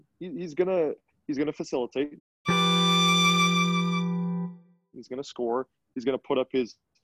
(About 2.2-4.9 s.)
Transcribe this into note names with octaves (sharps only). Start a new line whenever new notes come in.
F3 G4 B4 D6